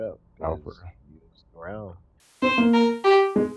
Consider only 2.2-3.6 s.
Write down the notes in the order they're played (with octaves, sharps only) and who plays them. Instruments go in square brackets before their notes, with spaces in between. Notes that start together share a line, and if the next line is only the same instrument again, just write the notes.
[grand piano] C4 [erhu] C5
[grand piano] A#3
[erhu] A#4
G4
[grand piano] G#3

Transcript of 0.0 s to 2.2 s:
up. Oh, you was around.